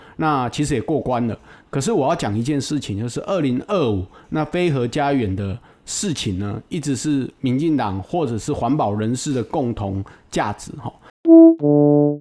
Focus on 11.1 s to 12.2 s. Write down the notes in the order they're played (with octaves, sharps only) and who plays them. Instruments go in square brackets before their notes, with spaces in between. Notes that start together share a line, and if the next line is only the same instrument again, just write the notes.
[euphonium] E4
D3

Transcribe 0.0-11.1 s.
那其实也过关了。可是我要讲一件事情，就是二零二五那非核家园的事情呢，一直是民进党或者是环保人士的共同价值哈。